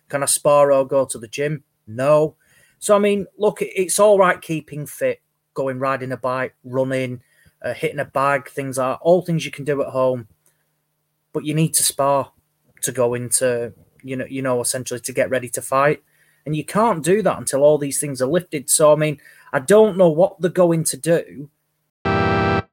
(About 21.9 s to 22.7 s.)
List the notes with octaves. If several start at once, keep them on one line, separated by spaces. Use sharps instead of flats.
E2 G2 A#2 G4 E5